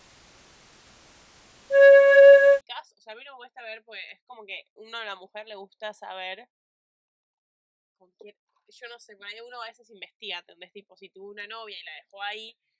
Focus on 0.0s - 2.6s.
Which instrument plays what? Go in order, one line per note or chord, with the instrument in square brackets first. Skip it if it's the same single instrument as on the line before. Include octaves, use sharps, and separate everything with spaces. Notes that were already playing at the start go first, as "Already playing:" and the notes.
[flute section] C#5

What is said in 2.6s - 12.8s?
caso, o sea, a mí no me molesta ver, pues es como que uno a la mujer le gusta saber con quién. Yo no sé, por ahí uno a veces investiga, ¿entendés? Tipo, si tuvo una novia y la dejó ahí,